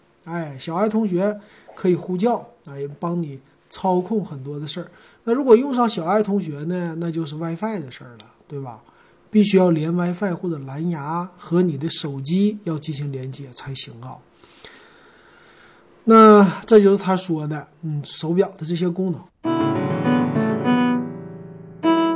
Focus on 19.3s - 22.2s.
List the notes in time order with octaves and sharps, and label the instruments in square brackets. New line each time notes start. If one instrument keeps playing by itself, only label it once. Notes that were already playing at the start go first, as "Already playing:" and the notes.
[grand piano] B2 D3 [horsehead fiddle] E4
[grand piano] A2 C#3
D3 F#3
C#3 E3
[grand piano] D3 F#3 [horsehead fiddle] B3
[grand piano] A2 C#3
[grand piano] C#3 E3 [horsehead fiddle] A3
[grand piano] G3
[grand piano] F#3 [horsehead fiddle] B3
[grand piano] E3 G3
[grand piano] F#3 A3 [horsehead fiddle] E4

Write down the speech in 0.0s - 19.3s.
哎，小爱同学可以呼叫啊，也帮你操控很多的事儿。那如果用上小爱同学呢，那就是 WiFi 的事儿了，对吧？必须要连 WiFi 或者蓝牙和你的手机要进行连接才行啊。那这就是他说的，嗯，手表的这些功能。